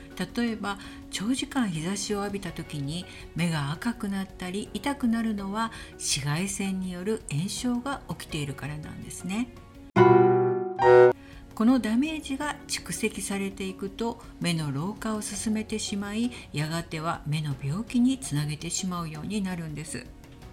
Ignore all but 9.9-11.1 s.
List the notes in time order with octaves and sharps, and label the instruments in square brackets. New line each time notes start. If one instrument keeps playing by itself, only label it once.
[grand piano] B2 G3 [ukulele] F4 F#4 B5
[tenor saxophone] B2 [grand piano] G5 A#5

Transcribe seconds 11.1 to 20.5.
このダメージが蓄積されていくと目の老化を進めてしまいやがては目の病気につなげてしまうようになるんです